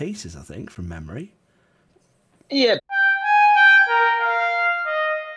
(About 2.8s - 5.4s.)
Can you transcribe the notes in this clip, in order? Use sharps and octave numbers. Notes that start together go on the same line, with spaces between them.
G5
G#5
G5
A#4
F5
D#5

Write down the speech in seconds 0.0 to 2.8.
pieces. I think from memory. Yeah,